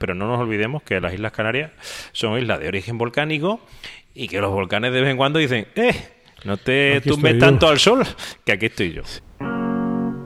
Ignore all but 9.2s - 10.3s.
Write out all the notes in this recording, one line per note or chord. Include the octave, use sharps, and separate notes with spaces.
C#3 F#3 A#3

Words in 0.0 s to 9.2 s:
Pero no nos olvidemos que las Islas Canarias son islas de origen volcánico y que los volcanes de vez en cuando dicen, ¡eh! No te Aquí tumbes yo. tanto al sol, que aquí estoy yo.